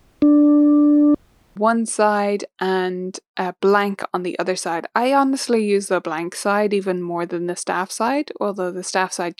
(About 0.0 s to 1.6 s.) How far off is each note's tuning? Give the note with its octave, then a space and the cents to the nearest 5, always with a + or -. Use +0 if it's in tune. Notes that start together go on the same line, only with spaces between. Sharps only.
D4 +5